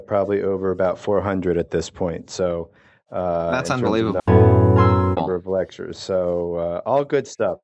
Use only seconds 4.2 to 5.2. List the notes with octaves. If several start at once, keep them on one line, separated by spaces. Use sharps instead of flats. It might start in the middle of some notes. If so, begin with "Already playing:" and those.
F#2 A2 B3 G#5
A#4 G#5 C6 E6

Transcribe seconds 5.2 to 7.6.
number of lectures. So uh, all good stuff.